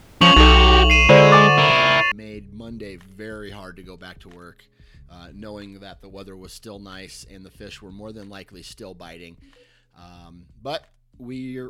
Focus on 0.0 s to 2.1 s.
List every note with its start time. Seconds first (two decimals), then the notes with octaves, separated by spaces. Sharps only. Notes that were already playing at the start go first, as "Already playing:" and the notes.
0.21 F3 C#4 F4 C#6 F7 F#7
0.36 B1 D#4 F#4 G4 A4
0.90 C7 D#7 E7
1.09 D3 G#3 F4 C5 D5
1.32 G#5 C6 D6 A6
1.58 E4 A#4